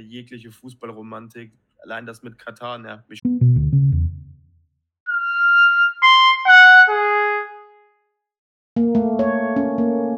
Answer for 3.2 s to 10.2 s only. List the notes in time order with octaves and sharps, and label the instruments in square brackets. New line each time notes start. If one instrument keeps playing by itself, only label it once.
[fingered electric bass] B3
B2
D2
C#3
E2
[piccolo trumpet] F6
C6
F#5
G#4
[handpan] A#3
A3
C#5
C#4
A#3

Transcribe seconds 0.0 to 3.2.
jegliche Fußballromantik. Allein das mit Katar nervt mich